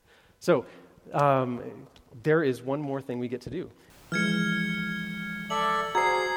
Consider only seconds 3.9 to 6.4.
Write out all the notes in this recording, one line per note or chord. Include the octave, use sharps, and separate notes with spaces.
E3 F3 G#3 F6 G#6 C#7
A4 D5 E5 F#7
F#4 G#4 C5 A#5 G#6 C7